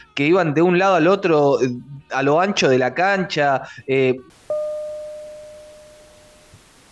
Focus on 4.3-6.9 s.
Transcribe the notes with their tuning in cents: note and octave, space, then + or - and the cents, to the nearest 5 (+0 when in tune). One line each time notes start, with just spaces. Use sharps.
D#5 -45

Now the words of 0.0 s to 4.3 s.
que iban de un lado al otro eh, a lo ancho de la cancha, eh,